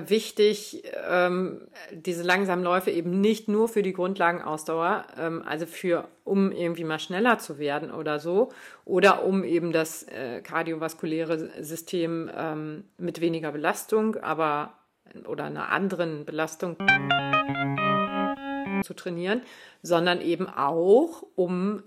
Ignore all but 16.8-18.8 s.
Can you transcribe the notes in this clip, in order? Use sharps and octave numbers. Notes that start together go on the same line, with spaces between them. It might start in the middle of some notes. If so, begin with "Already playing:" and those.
Already playing: G3
C#3 G5
F5
C#4
D#5
C#3
F5
G3 D#5
C#4
C#4
G3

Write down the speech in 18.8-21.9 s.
zu trainieren, sondern eben auch, um